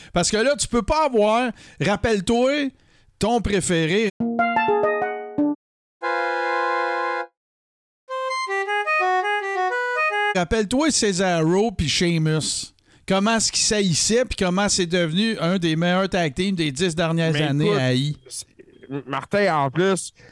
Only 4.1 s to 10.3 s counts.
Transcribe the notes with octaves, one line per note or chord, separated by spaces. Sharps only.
A#3
F5
A5
G#4
D#5
F#5
D4
F4 B4 C5 F5 G#5
C5
C6
G4
G#4
D#5
F#4
G#4
G4
F#4
B4
D#5
G#4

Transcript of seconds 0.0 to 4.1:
Parce que là, tu peux pas avoir. Rappelle-toi ton préféré.